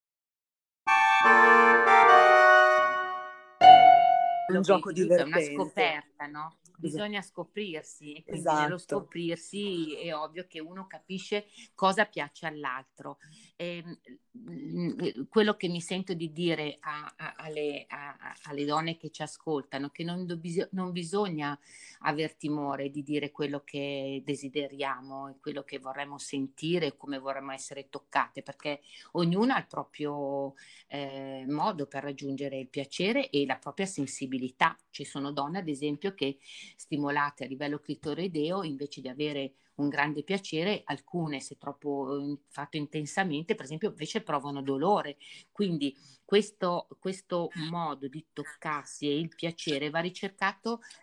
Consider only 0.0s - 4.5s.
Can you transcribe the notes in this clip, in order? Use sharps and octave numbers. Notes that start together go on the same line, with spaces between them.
G5 A5 C#6 D6
A#3 F4 A4 D5 G5
G4 A4 A#4 F5 G5 D6
F#4 D#5 F#5 F#6
F5 F#5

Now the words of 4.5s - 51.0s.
un gioco divertente. È una scoperta, no? Bisogna scoprirsi e quindi esatto. nello scoprirsi è ovvio che uno capisce cosa piace all'altro. E, ehm, quello che mi sento di dire a, a, alle, a, alle, donne che ci ascoltano, che non, non bisogna aver timore di dire quello che desideriamo e quello che vorremmo sentire come vorremmo essere toccate, perché ognuno ha il proprio eh, modo per raggiungere il piacere e la propria sensibilità. Ci sono donne, ad esempio, che stimolate a livello clitorideo invece di avere un grande piacere, alcune se troppo eh, fatto intensamente, per esempio, invece provano dolore. Quindi questo, questo modo di toccarsi e il piacere va ricercato